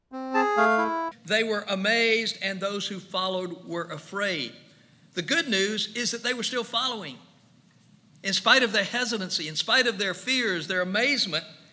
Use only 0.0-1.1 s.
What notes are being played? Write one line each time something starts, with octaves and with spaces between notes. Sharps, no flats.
C4
G#4 A5
A3 F5
E4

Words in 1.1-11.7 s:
They were amazed, and those who followed were afraid. The good news is that they were still following. In spite of their hesitancy, in spite of their fears, their amazement,